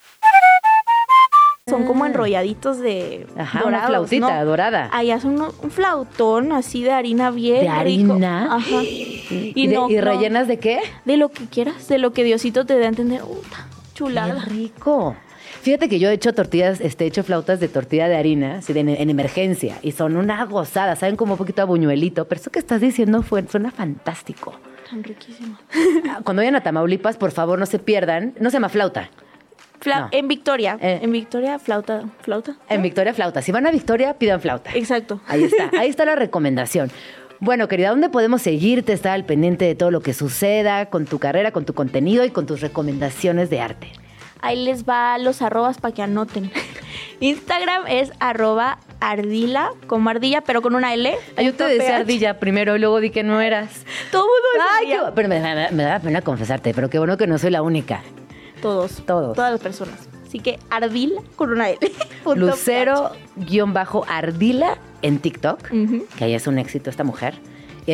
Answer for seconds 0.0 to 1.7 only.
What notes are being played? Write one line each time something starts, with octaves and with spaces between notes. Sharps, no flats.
A5
G5
F#5
A5
A#5
C6
D6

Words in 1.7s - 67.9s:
son como Ah. enrolladitos de Ajá, dorados, una flautita ¿no? dorada. Allá son un, un flautón así de harina bien ¿De rico. harina? Ajá. ¿Y, Y, de- no, y rellenas de qué? de lo que quieras, de lo que Diosito te dé a entender. Uta, chulada. Qué rico. Fíjate que yo he hecho tortillas, este, he hecho flautas de tortilla de harina, así de en, en emergencia, y son una gozada, saben como un poquito a buñuelito, pero eso que estás diciendo fue, suena fantástico. Tan riquísimo. Ah, Cuando vayan a Tamaulipas, por favor, no se pierdan, no se llama flauta, Fla- No. En Victoria, Eh. en Victoria, flauta, flauta. en Victoria flauta. Si van a Victoria, pidan flauta. Exacto. Ahí está, ahí está la recomendación. Bueno, querida, ¿dónde podemos seguirte, estar al pendiente de todo lo que suceda con tu carrera, con tu contenido y con tus recomendaciones de arte? Ahí les va los arrobas para que anoten. Instagram es arroba ardila, como ardilla, pero con una L. Ah, yo te decía PH. ardilla primero y luego di que no eras. Todo mundo Ay, qué- pero me, da- me da pena confesarte, pero qué bueno que no soy la única. Todos. Todos. Todas las personas. Así que ardila con una L. Lucero-ardila en TikTok, que ahí es un éxito esta mujer. Y